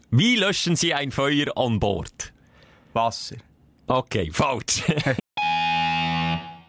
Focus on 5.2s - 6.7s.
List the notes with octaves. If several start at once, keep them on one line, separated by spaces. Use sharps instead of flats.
E2 G#5